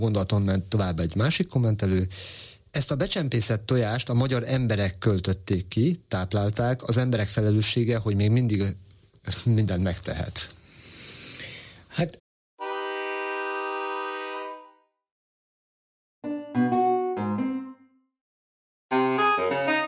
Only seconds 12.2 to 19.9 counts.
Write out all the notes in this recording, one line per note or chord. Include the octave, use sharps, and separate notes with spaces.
D#4 G4 B4
D4
B2
F#4
G#2
C4
C3
G#4
F#2
C#3
D#4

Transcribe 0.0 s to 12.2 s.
gondolaton ment tovább egy másik kommentelő. Ezt a becsempészett tojást a magyar emberek költötték ki, táplálták, az emberek felelőssége, hogy még mindig mindent megtehet. Hát